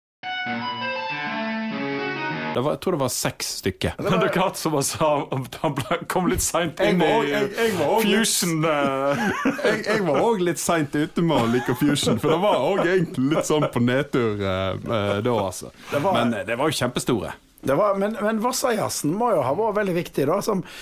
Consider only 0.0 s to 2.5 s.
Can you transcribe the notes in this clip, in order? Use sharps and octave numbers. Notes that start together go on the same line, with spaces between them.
F#5
A#2
B5
C5
A5
D3
A3
C#3
F#4
D#4
D#2